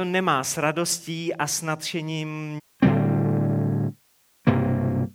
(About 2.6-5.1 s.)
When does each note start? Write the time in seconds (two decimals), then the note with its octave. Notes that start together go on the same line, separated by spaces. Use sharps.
2.82 A2 D3 G3 C4
4.47 B1 G2 C3 A#3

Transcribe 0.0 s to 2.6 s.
nemá s radostí a s nadšením